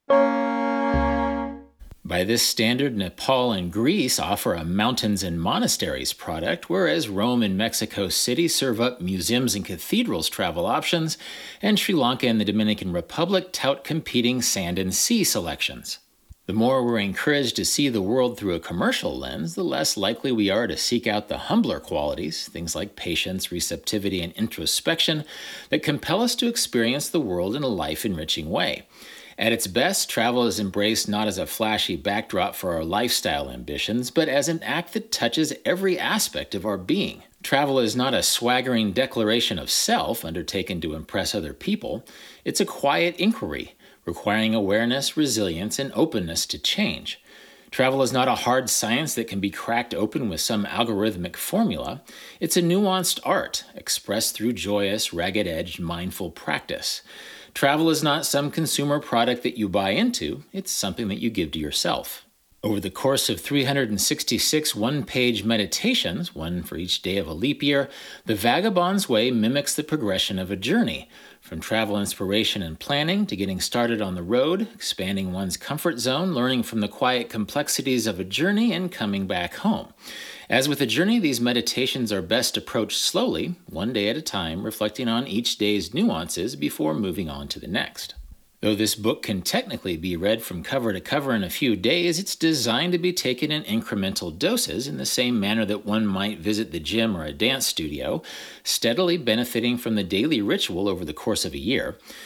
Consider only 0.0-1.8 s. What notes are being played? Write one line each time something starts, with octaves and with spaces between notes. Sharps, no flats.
A#3 C#4 C#5
C#2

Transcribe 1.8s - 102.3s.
By this standard, Nepal and Greece offer a mountains and monasteries product, whereas Rome and Mexico City serve up museums and cathedrals travel options, and Sri Lanka and the Dominican Republic tout competing sand and sea selections. The more we're encouraged to see the world through a commercial lens, the less likely we are to seek out the humbler qualities, things like patience, receptivity, and introspection, that compel us to experience the world in a life enriching way. At its best, travel is embraced not as a flashy backdrop for our lifestyle ambitions, but as an act that touches every aspect of our being. Travel is not a swaggering declaration of self undertaken to impress other people, it's a quiet inquiry, requiring awareness, resilience, and openness to change. Travel is not a hard science that can be cracked open with some algorithmic formula. It's a nuanced art, expressed through joyous, ragged edged, mindful practice. Travel is not some consumer product that you buy into, it's something that you give to yourself. Over the course of 366 one page meditations, one for each day of a leap year, the Vagabond's Way mimics the progression of a journey, from travel inspiration and planning to getting started on the road, expanding one's comfort zone, learning from the quiet complexities of a journey, and coming back home. As with a journey, these meditations are best approached slowly, one day at a time, reflecting on each day's nuances before moving on to the next. Though this book can technically be read from cover to cover in a few days, it's designed to be taken in incremental doses in the same manner that one might visit the gym or a dance studio, steadily benefiting from the daily ritual over the course of a year.